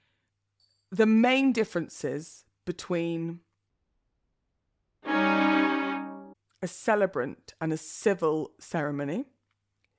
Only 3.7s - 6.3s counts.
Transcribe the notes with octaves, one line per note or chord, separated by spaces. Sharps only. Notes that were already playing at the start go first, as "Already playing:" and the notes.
G3 C#4 D#4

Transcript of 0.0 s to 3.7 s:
The main differences between